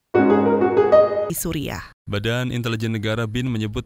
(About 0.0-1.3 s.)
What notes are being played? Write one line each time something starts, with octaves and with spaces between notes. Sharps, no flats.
G#2 G#3 C#4 F#4
G#4
A#4
F#4
G#4
D#5